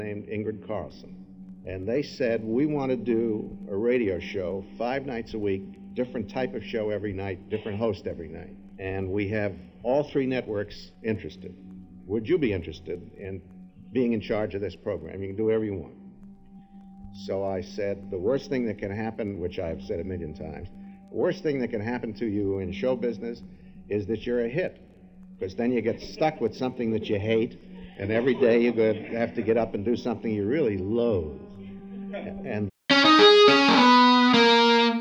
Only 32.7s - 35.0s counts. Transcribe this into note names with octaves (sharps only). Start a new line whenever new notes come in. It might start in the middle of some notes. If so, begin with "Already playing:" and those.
C#4
D#4
G#4
C#4
A#3
B3
A#3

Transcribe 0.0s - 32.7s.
named Ingrid Carlson. And they said, We want to do a radio show five nights a week, different type of show every night, different host every night. And we have all three networks interested. Would you be interested in being in charge of this program? You can do whatever you want. So I said, the worst thing that can happen, which I've said a million times, Worst thing that can happen to you in show business is that you're a hit, because then you get stuck with something that you hate, and every day you have to get up and do something you really loathe. And